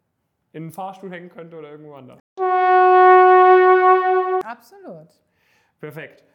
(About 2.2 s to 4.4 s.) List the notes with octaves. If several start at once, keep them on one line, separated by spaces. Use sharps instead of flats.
F#4